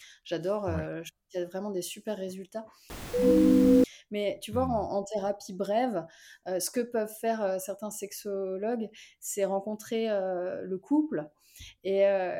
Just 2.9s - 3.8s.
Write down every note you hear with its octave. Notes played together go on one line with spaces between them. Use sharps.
G3 C4 D#4 B4